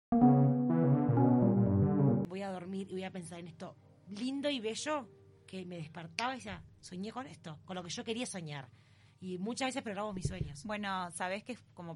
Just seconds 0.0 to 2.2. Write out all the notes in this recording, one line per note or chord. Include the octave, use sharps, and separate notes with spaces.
A#3
C#3 B3
E3
C#3
D3
A#2
B2 C#4
A#2 G3
A#2
G2 G3
D3
C#3
A#2